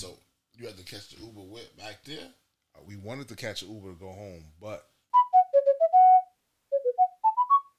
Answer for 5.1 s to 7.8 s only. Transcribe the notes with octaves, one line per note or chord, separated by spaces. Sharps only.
B5
F#5
C#5
C#5
E5
F#5
C#5
B4
F#5
A5
B5
C#6